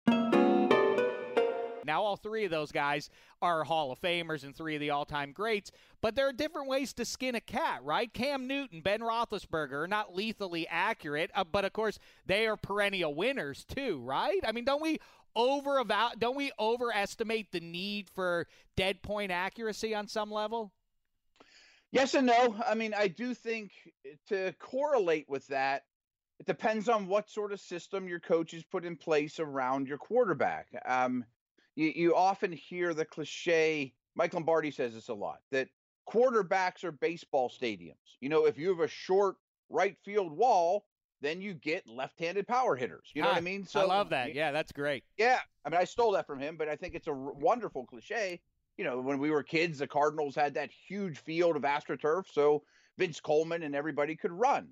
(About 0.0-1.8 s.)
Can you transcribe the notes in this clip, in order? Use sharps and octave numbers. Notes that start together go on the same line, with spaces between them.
A#3 E5
G#3 B3 C#4 F4
F#4 G4 A4 D5 D#5 C6
B4
A#4 C5 F5